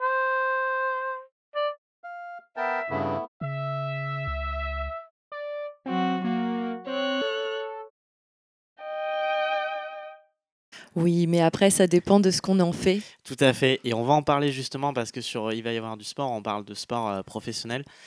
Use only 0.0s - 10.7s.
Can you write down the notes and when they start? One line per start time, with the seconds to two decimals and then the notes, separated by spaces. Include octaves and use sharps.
0.01 C5
1.55 D5
2.04 F5
2.57 B3 A#4 E5 G5 A5
2.90 G2 C#3 A3 B3 E4
3.41 C#3 E5
4.27 C#2
5.32 D5
5.86 F#3 C4 F#4
6.24 A#3 F#4
6.87 C4 C#5 F#6
7.22 A4
8.84 D#5 G5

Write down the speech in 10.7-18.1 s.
Oui, mais après, ça dépend de ce qu'on en fait. Tout à fait. Et on va en parler justement parce que sur Il va y avoir du sport, on parle de sport professionnel,